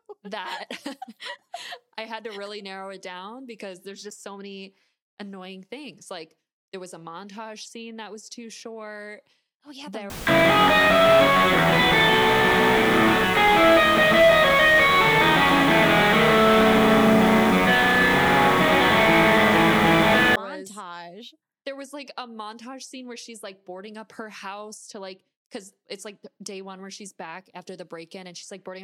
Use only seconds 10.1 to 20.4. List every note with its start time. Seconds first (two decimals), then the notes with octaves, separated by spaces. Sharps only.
10.28 C#3 E4
10.44 F#2
10.50 G#4
10.59 F#2
10.70 D#5
10.75 F#2
10.90 F#2 E5
11.05 C#3
11.20 F#2 C#5
11.36 F#3
11.52 E2
11.67 F#3
11.72 B4
11.82 E2
11.93 A4
11.98 F#3
12.13 B2
12.29 B2
12.44 F#3
12.60 B2
12.75 A2
12.90 F#3
13.06 F#3
13.21 F#3
13.36 F#3 G#4
13.51 A2
13.56 E4
13.67 A2
13.77 D#5
13.82 A2
13.97 E2 D#5
14.14 E2 E5
14.29 F#3 D#5
14.44 E2 C#5
14.59 E2 D#5
14.75 D#3 C#5
14.91 F#3
15.01 A4
15.06 D#3
15.21 E2 D#4
15.36 F#3 C#4
15.51 E2 C#4
15.67 E2 A3
15.82 E2 G#3
15.98 F#3
16.13 D#3 A3
16.29 F#3
16.44 F#3
16.59 F#2
16.75 C#3
16.90 F#2
17.06 F#2
17.21 F#3
17.36 F#2
17.52 F#3
17.67 F#3 B3
17.82 F#2
17.99 F#2
18.14 C#3
18.28 F#3
18.45 F#2
18.60 F#2 D#4
18.70 C#4
18.75 F#3 B3
18.90 G#2 A3
19.06 E3
19.21 G#2
19.36 G#2
19.53 E3
19.67 G#2
19.83 E3
19.98 G#2 A3
20.13 A2 B3